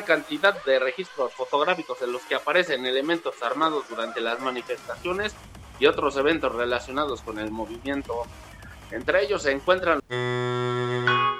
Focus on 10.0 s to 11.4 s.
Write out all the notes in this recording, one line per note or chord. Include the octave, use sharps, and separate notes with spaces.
B2
G#4 C#6 F#6